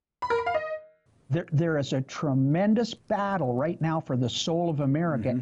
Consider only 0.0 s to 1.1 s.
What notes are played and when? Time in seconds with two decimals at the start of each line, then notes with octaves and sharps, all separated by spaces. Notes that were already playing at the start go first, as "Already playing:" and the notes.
0.22 B5
0.30 A#4
0.38 B5
0.46 F5
0.54 D#5